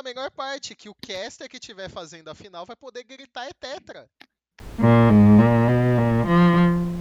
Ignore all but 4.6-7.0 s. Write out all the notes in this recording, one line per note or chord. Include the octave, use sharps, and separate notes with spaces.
A#2
G#2
A#2
B2
A#2
F3